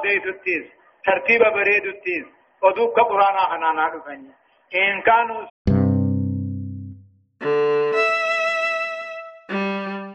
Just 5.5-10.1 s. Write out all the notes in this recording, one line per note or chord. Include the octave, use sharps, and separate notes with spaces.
G2 C3
D3
E5
G3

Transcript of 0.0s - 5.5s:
أديت التيز ترتيب بريد التيز ودوك قرانا حنانا نفني إن كانوا